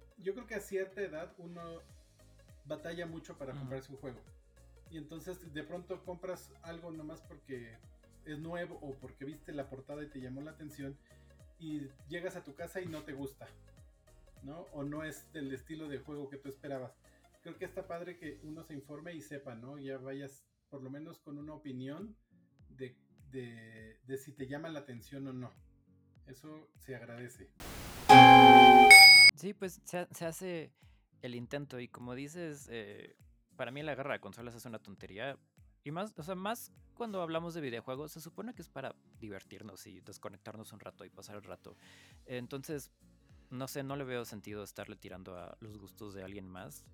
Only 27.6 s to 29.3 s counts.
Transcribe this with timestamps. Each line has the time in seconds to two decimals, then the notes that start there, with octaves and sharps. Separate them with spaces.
28.09 B2 C4 G#4 G5
28.91 C#7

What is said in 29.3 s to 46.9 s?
Sí, pues se, hace el intento y como dices, eh, para mí la guerra de consolas es una tontería. Y más, o sea, más cuando hablamos de videojuegos, se supone que es para divertirnos y desconectarnos un rato y pasar el rato. Entonces, no sé, no le veo sentido estarle tirando a los gustos de alguien más.